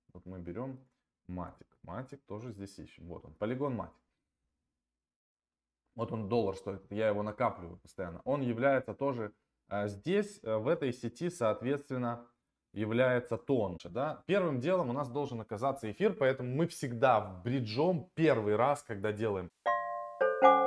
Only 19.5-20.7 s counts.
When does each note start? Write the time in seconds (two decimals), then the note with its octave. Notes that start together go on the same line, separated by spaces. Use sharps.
19.66 D5 F5 C6
20.21 A4 C5 C#5
20.42 C#4 C5 F#5 G#5 D6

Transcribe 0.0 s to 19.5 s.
Вот мы берем Matic. Matic тоже здесь ищем. Вот он, Polygon Matic. Вот он доллар стоит, я его накапливаю постоянно. Он является тоже а здесь, э, в этой сети, соответственно, является тоньше. Да? Первым делом у нас должен оказаться эфир, поэтому мы всегда бриджом первый раз, когда делаем